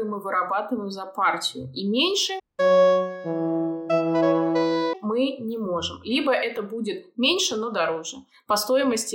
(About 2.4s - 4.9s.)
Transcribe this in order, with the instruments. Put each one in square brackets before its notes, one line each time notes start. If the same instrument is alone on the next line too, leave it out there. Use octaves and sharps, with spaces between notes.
[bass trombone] F#3 [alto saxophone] C#5
[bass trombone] E3
[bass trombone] E3 [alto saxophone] E5
[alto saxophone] B4
C#5
B4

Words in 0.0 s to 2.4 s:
мы вырабатываем за партию. И меньше